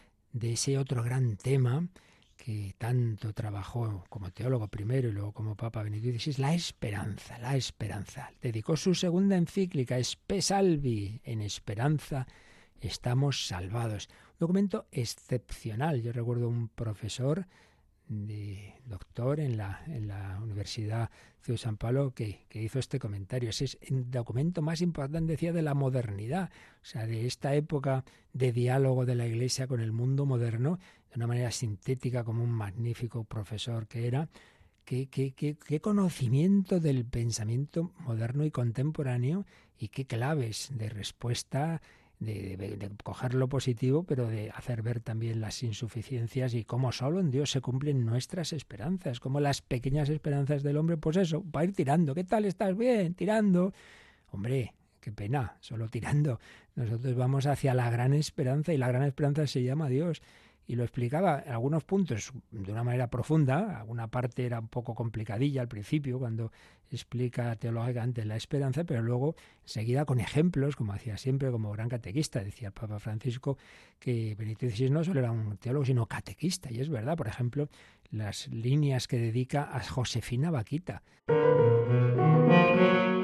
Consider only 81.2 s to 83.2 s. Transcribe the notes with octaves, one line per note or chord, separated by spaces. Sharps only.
D3 A#4
B4
A#2 A#4
B2
D#3 F#4
B3
F3 A#3
F#3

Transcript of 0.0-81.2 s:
de ese otro gran tema que tanto trabajó como teólogo primero y luego como Papa Benedicto XVI, la esperanza, la esperanza. Dedicó su segunda encíclica, Espe Salvi, en esperanza estamos salvados. Un documento excepcional. Yo recuerdo un profesor doctor en la, en la Universidad de San Pablo que, que, hizo este comentario. Ese es el documento más importante, de la modernidad, o sea, de esta época de diálogo de la Iglesia con el mundo moderno, de una manera sintética, como un magnífico profesor que era. Qué, qué, qué, qué conocimiento del pensamiento moderno y contemporáneo y qué claves de respuesta de, de, coger lo positivo, pero de hacer ver también las insuficiencias y cómo solo en Dios se cumplen nuestras esperanzas, como las pequeñas esperanzas del hombre, pues eso, va a ir tirando. ¿Qué tal? ¿Estás bien? Tirando. Hombre, qué pena, solo tirando. Nosotros vamos hacia la gran esperanza y la gran esperanza se llama Dios y lo explicaba en algunos puntos de una manera profunda, alguna parte era un poco complicadilla al principio cuando explica teológicamente la esperanza, pero luego enseguida con ejemplos, como hacía siempre como gran catequista, decía el Papa Francisco que Benito XVI no solo era un teólogo, sino catequista, y es verdad, por ejemplo, las líneas que dedica a Josefina Vaquita,